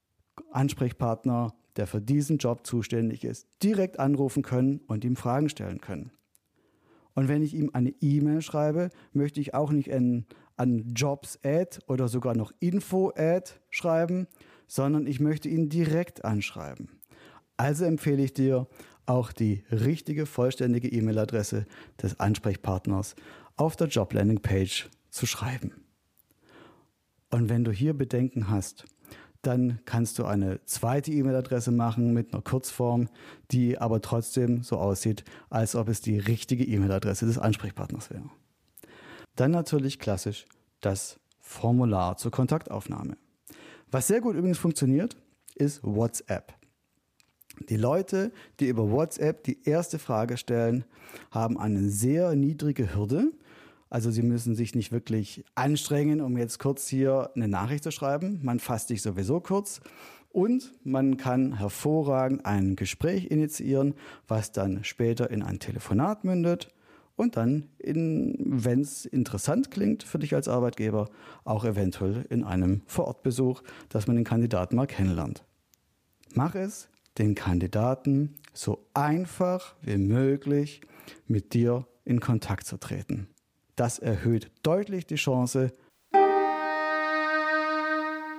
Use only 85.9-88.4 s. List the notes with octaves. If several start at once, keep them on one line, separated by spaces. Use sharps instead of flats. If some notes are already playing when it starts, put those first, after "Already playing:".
D#4 G4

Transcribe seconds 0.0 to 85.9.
Ansprechpartner, der für diesen Job zuständig ist, direkt anrufen können und ihm Fragen stellen können. Und wenn ich ihm eine E-Mail schreibe, möchte ich auch nicht an, an Jobs-Ad oder sogar noch Info-Ad schreiben, sondern ich möchte ihn direkt anschreiben. Also empfehle ich dir, auch die richtige, vollständige E-Mail-Adresse des Ansprechpartners auf der Job-Landing-Page zu schreiben. Und wenn du hier Bedenken hast, dann kannst du eine zweite E-Mail-Adresse machen mit einer Kurzform, die aber trotzdem so aussieht, als ob es die richtige E-Mail-Adresse des Ansprechpartners wäre. Dann natürlich klassisch das Formular zur Kontaktaufnahme. Was sehr gut übrigens funktioniert, ist WhatsApp. Die Leute, die über WhatsApp die erste Frage stellen, haben eine sehr niedrige Hürde. Also sie müssen sich nicht wirklich anstrengen, um jetzt kurz hier eine Nachricht zu schreiben. Man fasst sich sowieso kurz. Und man kann hervorragend ein Gespräch initiieren, was dann später in ein Telefonat mündet und dann, wenn es interessant klingt für dich als Arbeitgeber, auch eventuell in einem Vorortbesuch, dass man den Kandidaten mal kennenlernt. Mach es den Kandidaten so einfach wie möglich mit dir in Kontakt zu treten. Das erhöht deutlich die Chance,